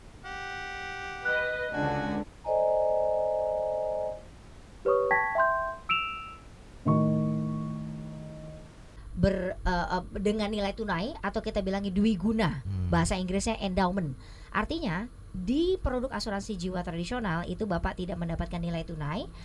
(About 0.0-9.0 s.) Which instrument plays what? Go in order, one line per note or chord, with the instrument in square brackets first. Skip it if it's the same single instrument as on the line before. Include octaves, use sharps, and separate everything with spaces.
[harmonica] G4 F#5
[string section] B4 D#5 [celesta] F#6
[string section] C#2 D3 [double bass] D4 [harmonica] F#4 G#5
[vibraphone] A4 C5 D5 D#5 G#5 A#5
[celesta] G4 B4 C#5 C#6 D#6
G5 A5 C#6 G#6 A#6 B6
E5 G5 C6 G6
E6 D7 E7 F7
[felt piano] A2 D#3 C#6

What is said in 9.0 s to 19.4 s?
ber eh, dengan nilai tunai atau kita bilangnya dwi guna. Bahasa Inggrisnya endowment. Artinya di produk asuransi jiwa tradisional itu Bapak tidak mendapatkan nilai tunai